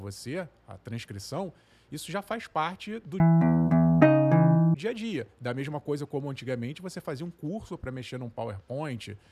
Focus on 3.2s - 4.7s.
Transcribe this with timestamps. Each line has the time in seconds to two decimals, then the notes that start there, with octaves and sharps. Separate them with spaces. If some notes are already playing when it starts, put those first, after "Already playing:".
Already playing: E3
3.41 E2
3.71 E2
4.02 C#3 D#4 D#5
4.31 E3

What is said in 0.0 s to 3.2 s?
você, a transcrição, isso já faz parte do